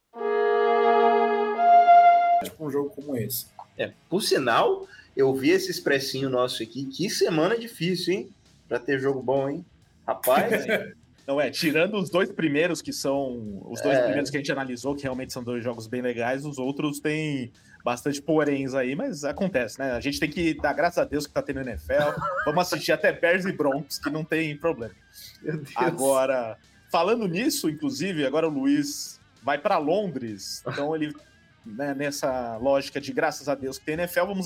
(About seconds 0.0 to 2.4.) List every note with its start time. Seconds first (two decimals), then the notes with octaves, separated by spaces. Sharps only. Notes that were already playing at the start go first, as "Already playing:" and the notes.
0.18 A#3 G#4
1.57 F5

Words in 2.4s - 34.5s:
tipo, um jogo como esse. É, por sinal, eu vi esse expressinho nosso aqui. Que semana difícil, hein? Pra ter jogo bom, hein? Rapaz, Não é, tirando os dois primeiros, que são os dois é. primeiros que a gente analisou, que realmente são dois jogos bem legais, os outros têm bastante poréns aí, mas acontece, né? A gente tem que dar graças a Deus que tá tendo NFL. Vamos assistir até Bears e Broncos, que não tem problema. Agora, falando nisso, inclusive, agora o Luiz vai para Londres, então ele né, nessa lógica de graças a Deus que tem NFL, vamos